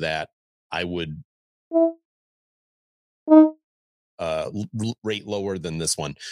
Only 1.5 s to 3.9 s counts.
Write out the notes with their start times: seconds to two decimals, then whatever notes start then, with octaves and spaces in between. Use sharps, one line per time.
1.73 E4
3.29 D#4